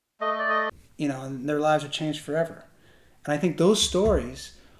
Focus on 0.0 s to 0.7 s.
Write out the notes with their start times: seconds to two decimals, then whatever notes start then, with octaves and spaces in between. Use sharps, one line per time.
0.21 A3 D#5
0.39 D5
0.49 D#5